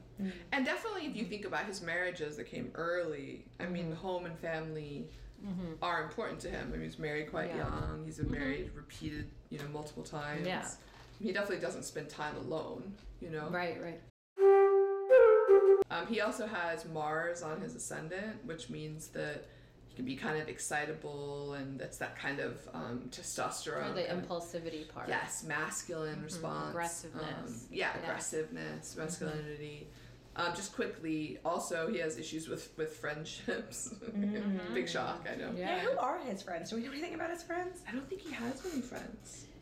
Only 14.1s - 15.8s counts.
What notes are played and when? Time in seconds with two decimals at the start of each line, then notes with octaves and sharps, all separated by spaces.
14.38 G4
15.10 C5
15.18 A#4
15.26 A4
15.48 G4
15.66 G4